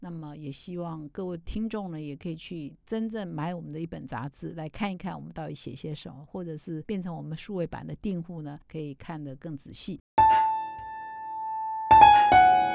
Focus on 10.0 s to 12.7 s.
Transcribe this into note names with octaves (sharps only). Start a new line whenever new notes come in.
A5
A5
G#5
F#5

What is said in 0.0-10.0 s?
那么也希望各位听众呢，也可以去真正买我们的一本杂志来看一看，我们到底写些什么，或者是变成我们数位版的订户呢，可以看得更仔细。